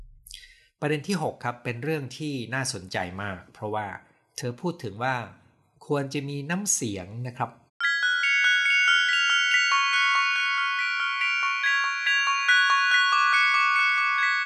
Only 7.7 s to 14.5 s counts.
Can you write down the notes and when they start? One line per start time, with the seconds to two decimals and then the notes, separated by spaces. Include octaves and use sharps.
7.80 F6 G#6 B6
8.03 F#6
8.23 C#7 F7
8.44 F#6
8.65 C#7 F7
8.88 F6
9.09 B6 F7
9.30 F6
9.51 B6 F7
9.72 C#6
9.93 F#6 C#7
10.15 C#6
10.36 F#6 C#7
10.58 F6
10.79 B6 D7 F7
11.00 F6
11.21 B6 D7 F7
11.43 C#6
11.63 G#6 B6 F7
11.84 C#6
12.06 G#6 B6 F7
12.27 C#6
12.48 F#6 B6
12.70 C#6
12.91 F#6 B6
13.12 D6
13.33 F#6 C#7
13.54 D6
13.76 F#6 C#7
13.98 D6
14.18 G#6 B6